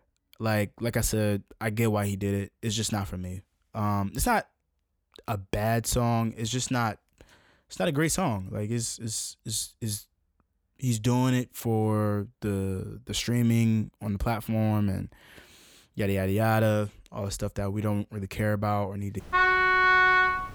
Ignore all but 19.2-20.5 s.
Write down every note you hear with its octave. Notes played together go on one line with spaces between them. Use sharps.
F#4